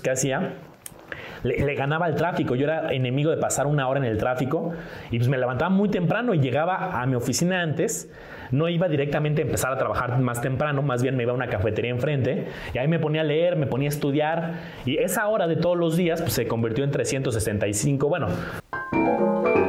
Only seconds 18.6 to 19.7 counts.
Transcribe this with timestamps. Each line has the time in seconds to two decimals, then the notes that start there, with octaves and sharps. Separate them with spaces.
18.73 C6 G6
18.92 F#1 C2 A4 A#5 D7
19.04 A3 B4 C#5 F5 G5 G#5
19.17 F3 G#3 A#4 C#5
19.42 B3 F#4 A4 E5 D6 D7
19.55 F#2 G4 D#7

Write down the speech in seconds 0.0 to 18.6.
¿qué hacía? le, ganaba el tráfico. Yo era enemigo de pasar una hora en el tráfico y pues me levantaba muy temprano y llegaba a mi oficina antes. No iba directamente a empezar a trabajar más temprano, más bien me iba a una cafetería enfrente y ahí me ponía a leer, me ponía a estudiar y esa hora de todos los días pues, se convirtió en 365. Bueno,